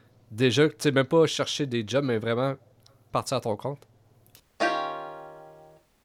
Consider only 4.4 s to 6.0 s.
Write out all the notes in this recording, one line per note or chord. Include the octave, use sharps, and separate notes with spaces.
D#3 C#4 F4 G4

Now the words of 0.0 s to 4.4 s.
déjà, tu sais, même pas chercher des jobs, mais vraiment partir à ton compte?